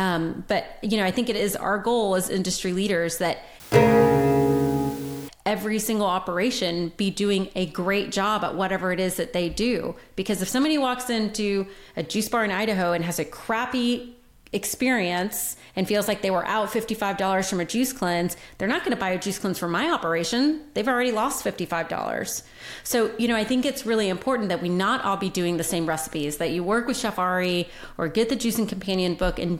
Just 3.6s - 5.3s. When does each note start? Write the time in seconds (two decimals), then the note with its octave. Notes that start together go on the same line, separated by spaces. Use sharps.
3.72 D2 C#3 A#4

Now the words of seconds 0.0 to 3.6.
Um, but, you know, I think it is our goal as industry leaders that